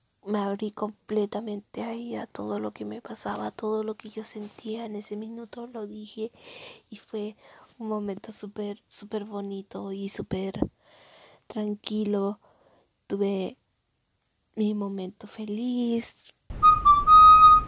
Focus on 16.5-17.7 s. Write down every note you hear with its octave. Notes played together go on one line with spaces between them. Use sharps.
D#6
D6
D#6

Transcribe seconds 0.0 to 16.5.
me abrí completamente ahí a todo lo que me pasaba, todo lo que yo sentía en ese minuto, lo dije y fue un momento súper, súper bonito y súper tranquilo. Tuve mi momento feliz